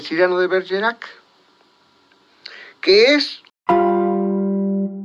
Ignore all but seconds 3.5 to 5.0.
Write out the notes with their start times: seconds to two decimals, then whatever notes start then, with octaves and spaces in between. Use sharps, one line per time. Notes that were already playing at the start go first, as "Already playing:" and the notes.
3.69 G3 F4 F5 B5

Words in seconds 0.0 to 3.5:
Ciriano de Bergerac, que es